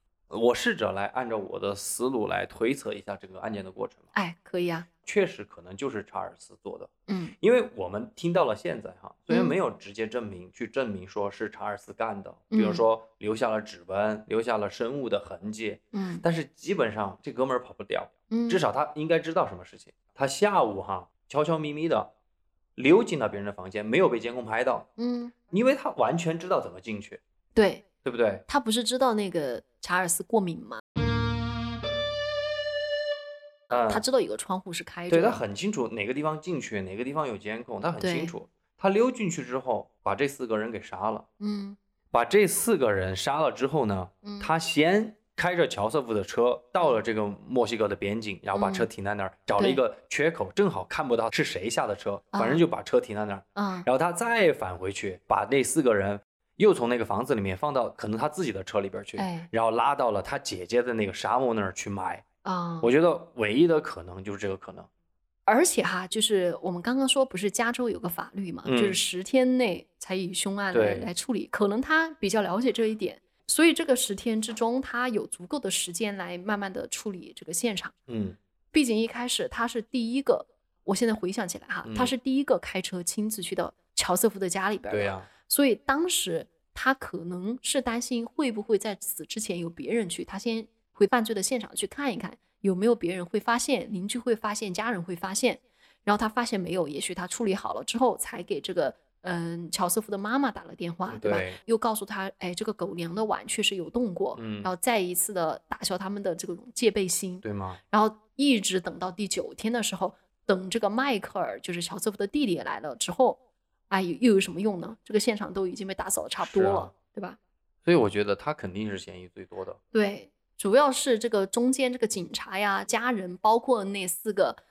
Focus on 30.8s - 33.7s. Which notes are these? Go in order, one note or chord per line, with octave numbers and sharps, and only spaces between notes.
D1 D3 A#3
D5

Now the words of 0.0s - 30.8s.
我试着来按照我的思路来推测一下这个案件的过程吧。哎，可以啊，确实可能就是查尔斯做的，嗯。因为我们听到了现在哈，虽然嗯。没有直接证明去证明说是查尔斯干的，比如嗯。说留下了指纹，留下了生物的痕迹，嗯。但是基本上这哥们儿跑不掉，嗯，至少他应该知道什么事情。他下午哈悄悄咪咪的溜进了别人的房间，没有被监控拍到，嗯，因为他完全知道怎么进去。对，对不对？他不是知道那个查尔斯过敏吗？